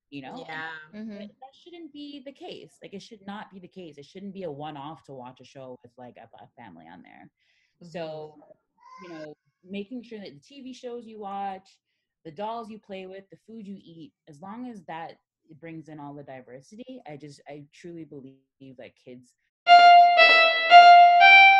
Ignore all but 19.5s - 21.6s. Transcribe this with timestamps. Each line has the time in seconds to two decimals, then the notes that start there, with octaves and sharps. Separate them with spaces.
19.67 F5
20.18 E5
20.70 F5
21.21 G5